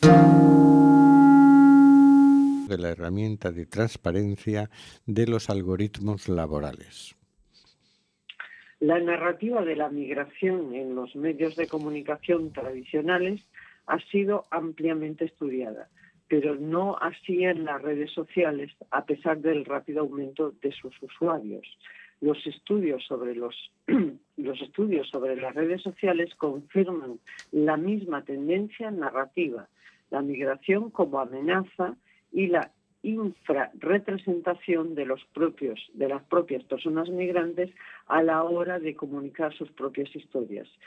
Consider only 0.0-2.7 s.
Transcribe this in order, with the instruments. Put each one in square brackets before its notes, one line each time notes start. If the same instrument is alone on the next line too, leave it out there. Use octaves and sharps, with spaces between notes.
[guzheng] D#3 F3 A#3 [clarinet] C#4